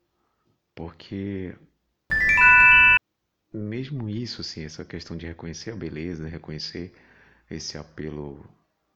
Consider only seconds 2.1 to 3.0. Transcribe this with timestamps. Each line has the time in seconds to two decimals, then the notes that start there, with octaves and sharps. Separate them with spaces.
2.11 A6
2.20 B6
2.29 D7
2.37 B5 F#6 E7
2.48 D7
2.60 E7
2.72 F#7